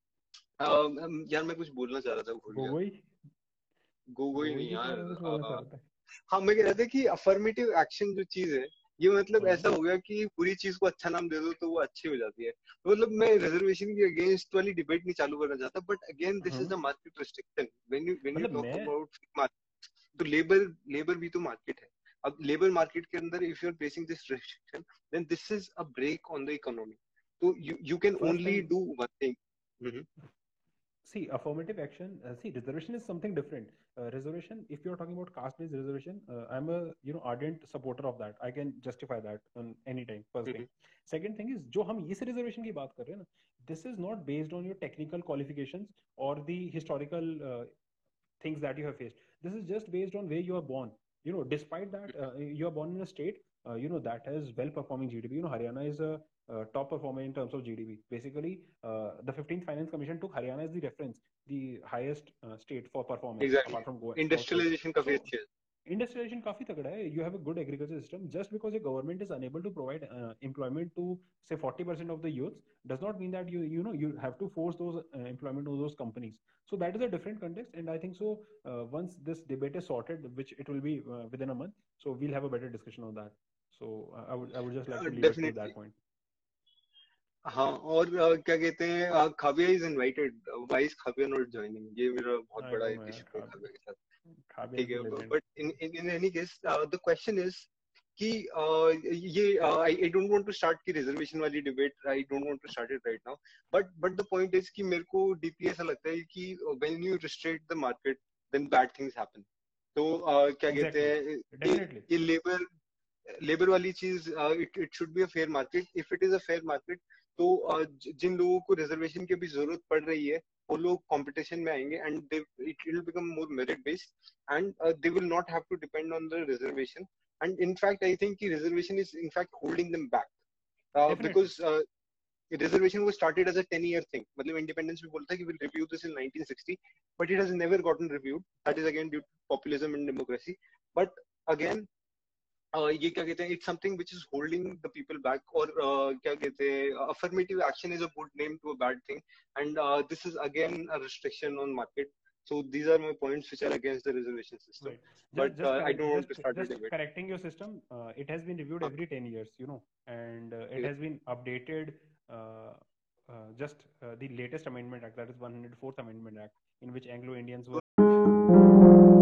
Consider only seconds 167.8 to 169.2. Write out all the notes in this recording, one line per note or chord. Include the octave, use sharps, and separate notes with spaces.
G#3
G#3
F3
G3
G3
F3